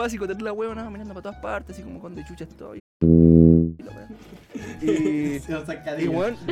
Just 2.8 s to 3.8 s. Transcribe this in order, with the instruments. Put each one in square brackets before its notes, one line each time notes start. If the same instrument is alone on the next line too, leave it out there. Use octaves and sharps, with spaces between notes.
[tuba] E2